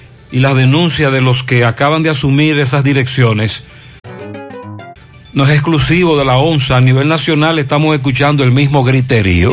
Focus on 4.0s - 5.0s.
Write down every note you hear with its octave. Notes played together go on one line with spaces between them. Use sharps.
B2 D3 F#3
G#2 D4 G#4
C#4 G#4
C4 B4
G#2
C3 F3 F5